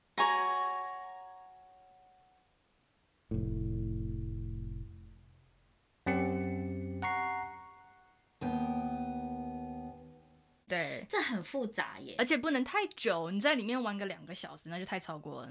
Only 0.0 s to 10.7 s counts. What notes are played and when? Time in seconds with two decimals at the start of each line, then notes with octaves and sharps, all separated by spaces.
0.18 F#4 C#5 G#5 A#5
3.31 F1 A2
6.06 F#2 C4 G4 C#7
7.02 F#5 A#5 C#6 C7
8.41 D#2 B3 G5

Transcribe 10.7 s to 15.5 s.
对，这很复杂耶，而且不能太久，你在里面玩个两个小时那就太超过了。